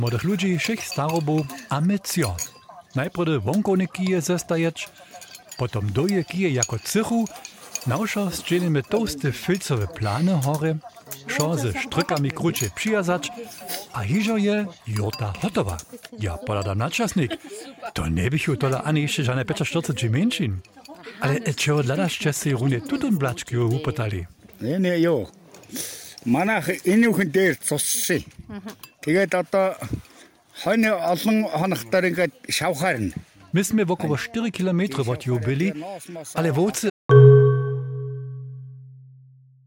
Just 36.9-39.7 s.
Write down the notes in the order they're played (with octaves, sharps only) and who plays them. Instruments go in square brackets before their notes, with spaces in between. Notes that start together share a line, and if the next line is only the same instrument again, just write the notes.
[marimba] C3 G#4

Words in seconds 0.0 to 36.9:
młodych ludzi, všech starobów a my cio. Najpierw wonkone kije zestajeć, potom doje kije jako cychu, Nausza zdzielimy toasty filcowe plany hory, šo ze štrykami kruče přijazać, a hižo je jurta hotowa. Ja podadam na časnik. To ne bych ju tola ani ještě žádné 45 menšin. Ale čeho dladašte si runie tutun blačky upotali? Не не ёо. Манайх энэ үхэн дээр цуссан. Тэгээд одоо хойно олон хоногтор ингээд шавхаар нь My sme w około 4 km od ju byli, ale wocy